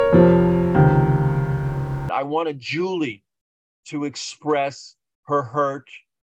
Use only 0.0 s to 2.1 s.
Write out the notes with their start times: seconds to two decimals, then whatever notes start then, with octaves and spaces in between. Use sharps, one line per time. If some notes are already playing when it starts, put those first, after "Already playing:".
Already playing: A#4 C#5
0.13 F2 C3 F3
0.75 C#2 C3 D#3